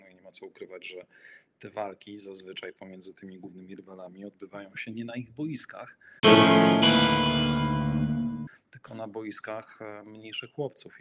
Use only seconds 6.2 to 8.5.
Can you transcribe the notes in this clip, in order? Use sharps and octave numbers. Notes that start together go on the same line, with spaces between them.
A2 D#3 F3 A3 C#4
D2 A#3 B4